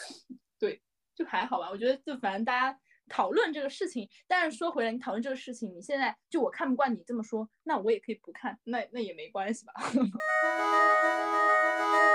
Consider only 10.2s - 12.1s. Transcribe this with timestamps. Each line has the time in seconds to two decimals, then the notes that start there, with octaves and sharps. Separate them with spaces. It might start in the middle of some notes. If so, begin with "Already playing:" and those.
Already playing: D#5
10.28 F#5
10.43 E4
10.58 G#4
10.72 D#5
10.88 F#5
11.03 E4
11.18 G#4
11.33 D#5
11.48 F#5
11.63 E4
11.78 G#4
11.93 D#5